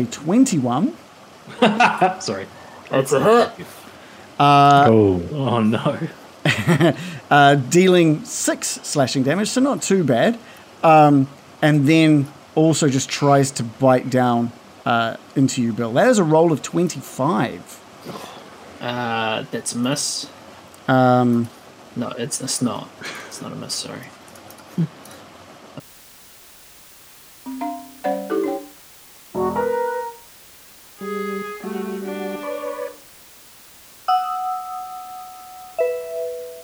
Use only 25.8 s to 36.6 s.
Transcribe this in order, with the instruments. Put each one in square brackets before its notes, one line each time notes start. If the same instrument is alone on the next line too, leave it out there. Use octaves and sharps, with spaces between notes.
[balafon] C4
D4 F5 A#5
G3 C#4 C5 D5 F#5
D#4 E4 G4 A4
D4 C#5 G5
[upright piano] E1 [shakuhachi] F#4
[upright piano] A#4 A#5 [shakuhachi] B4
[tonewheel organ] G3 [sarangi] G#4
[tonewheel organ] G3 F#4 [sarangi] A3
[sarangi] D4
[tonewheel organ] B4 C#5 D5
[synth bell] F#5 D#6 E6
B4 E5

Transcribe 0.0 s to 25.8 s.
twenty-one. Sorry. That's a hit. oh, Oh no. uh, dealing six slashing damage, so not too bad. Um, and then also just tries to bite down uh, into you, Bill. That is a roll of 25. Uh, that's a miss. Um, No, it's it's not. It's not a miss. Sorry. I